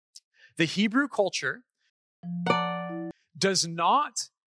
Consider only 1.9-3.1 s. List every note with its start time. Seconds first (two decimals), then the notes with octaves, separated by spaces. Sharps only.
2.23 F3
2.46 D5 F#5 A5 A#5
2.89 E4